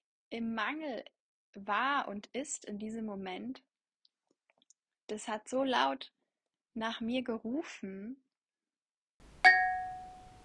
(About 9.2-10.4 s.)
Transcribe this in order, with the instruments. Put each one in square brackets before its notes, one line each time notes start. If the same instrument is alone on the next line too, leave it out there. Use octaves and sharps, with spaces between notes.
[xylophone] F#5 G#6 A#6